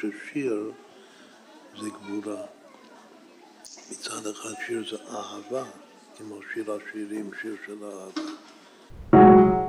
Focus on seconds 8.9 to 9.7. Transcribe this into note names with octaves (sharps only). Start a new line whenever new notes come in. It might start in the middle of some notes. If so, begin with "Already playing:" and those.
F#3 G#3